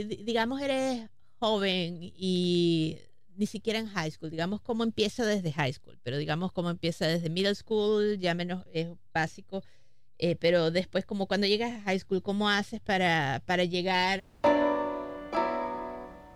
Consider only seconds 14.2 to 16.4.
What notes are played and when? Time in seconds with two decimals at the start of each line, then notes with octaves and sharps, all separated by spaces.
14.44 F#3 B3 D4 E4 B4 D5
15.33 F#3 B3 E4 B4 D5